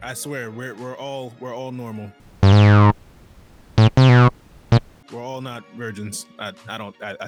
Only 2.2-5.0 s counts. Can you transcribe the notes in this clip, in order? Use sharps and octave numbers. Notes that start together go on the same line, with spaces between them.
G2
G#2
A2
C3
B2
A#2